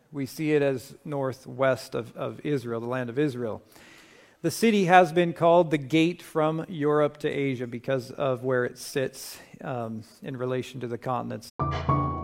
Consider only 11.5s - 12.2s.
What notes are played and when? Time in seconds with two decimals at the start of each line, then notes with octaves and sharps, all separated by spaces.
11.59 E2 D6
11.88 E2 C#6